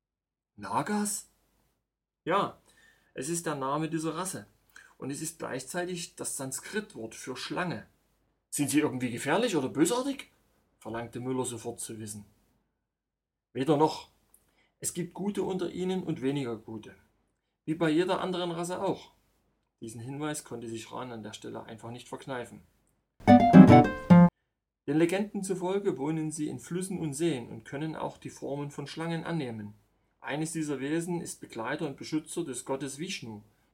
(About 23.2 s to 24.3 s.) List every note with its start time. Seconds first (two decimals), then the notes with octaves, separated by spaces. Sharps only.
23.28 B3 D5 F#5
23.40 F5
23.53 E3 F#3 G3 C4 D#4
23.67 B2 D3 E4 D5 F#5
23.84 C5
24.10 F3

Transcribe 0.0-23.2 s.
Nagas? Ja, es ist der Name dieser Rasse und es ist gleichzeitig das Sanskritwort für Schlange. Sind sie irgendwie gefährlich oder bösartig? verlangte Müller sofort zu wissen. Weder noch. Es gibt gute unter ihnen und weniger gute. Wie bei jeder anderen Rasse auch. Diesen Hinweis konnte sich Rahn an der Stelle einfach nicht verkneifen.